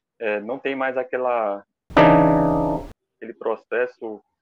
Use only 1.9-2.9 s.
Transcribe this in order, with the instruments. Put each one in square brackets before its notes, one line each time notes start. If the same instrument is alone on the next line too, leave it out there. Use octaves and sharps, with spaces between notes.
[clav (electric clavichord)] C#3 E3 D4 D#4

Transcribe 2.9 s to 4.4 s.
aquele processo